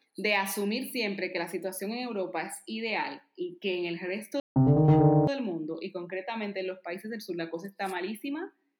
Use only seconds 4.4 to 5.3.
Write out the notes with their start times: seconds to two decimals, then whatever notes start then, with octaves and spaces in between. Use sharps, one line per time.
4.56 C3
4.66 D3
4.76 D#3
4.88 D#3
4.99 D3